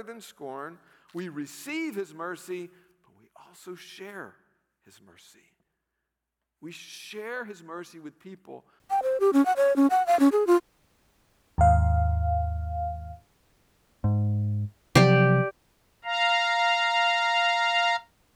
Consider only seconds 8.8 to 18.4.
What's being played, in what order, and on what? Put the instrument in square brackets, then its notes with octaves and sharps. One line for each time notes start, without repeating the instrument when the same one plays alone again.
[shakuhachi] G5
C5
G4
C#4
F#5
C#5
C#4
F#5
F5
C#4
G#4
F4
[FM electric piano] D#2 G#2 F5
[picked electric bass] G#2
[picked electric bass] C3 F3 F#3 [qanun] G4 D5
[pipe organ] F5 A#5